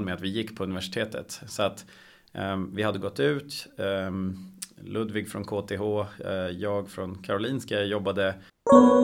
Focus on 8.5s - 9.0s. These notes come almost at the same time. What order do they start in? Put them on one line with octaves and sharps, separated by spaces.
A#4 C#5 B3 B4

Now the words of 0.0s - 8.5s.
med att vi gick på universitetet. Så att um, vi hade gått ut, um, Ludvig från KTH, uh, eh, jag från Karolinska jag jobbade